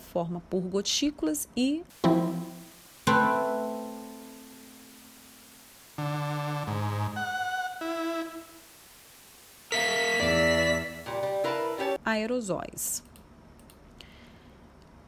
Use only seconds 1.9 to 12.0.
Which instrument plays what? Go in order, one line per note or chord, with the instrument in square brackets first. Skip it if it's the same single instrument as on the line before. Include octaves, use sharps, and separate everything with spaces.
[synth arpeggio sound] F3 C4 E4
[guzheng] A3 C4 E4 B4 C5
[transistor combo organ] D3
G#2
F#5
E4
[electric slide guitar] A#4 E5 F5 [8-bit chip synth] B6
[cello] E2 E5 [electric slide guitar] D5
[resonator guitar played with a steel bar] A#2 G3
G3
E4 A#4 B4 F5 F#5 A5
G3 C#4 G4 C#5 A5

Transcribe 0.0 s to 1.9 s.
forma, por gotículas e